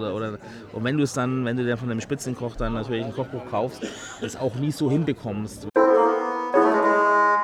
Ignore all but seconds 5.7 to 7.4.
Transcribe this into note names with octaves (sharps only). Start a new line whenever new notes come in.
C4 E4 A4 C5
B3
A#3
B3
B3 E4 G#4 C#5
A3
G#3
G#3